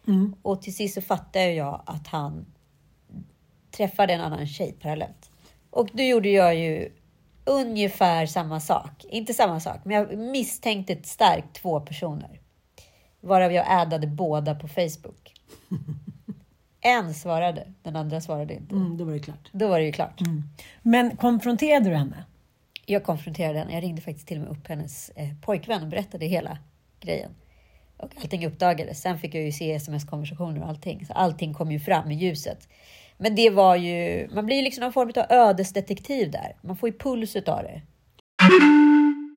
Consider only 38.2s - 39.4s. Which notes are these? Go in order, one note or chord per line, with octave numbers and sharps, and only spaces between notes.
F#3
F#4
D4